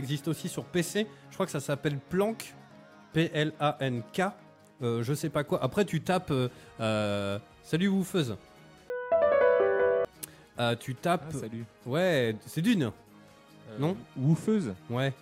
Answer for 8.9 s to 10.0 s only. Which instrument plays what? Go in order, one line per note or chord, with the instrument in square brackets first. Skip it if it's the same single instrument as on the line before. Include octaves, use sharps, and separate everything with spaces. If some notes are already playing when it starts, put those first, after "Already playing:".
Already playing: [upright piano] B4
E5
D5
C#5
B4
G4
B4